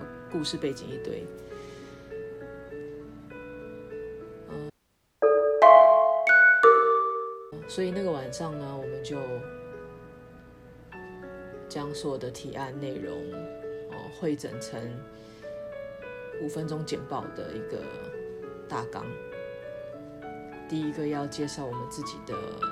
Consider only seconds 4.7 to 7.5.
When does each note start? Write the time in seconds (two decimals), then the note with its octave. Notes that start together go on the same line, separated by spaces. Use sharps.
5.22 A4 D5
5.62 E5 F5 G#5 C6 C#6
6.27 F#6 C#7
6.63 G4 A#4 D6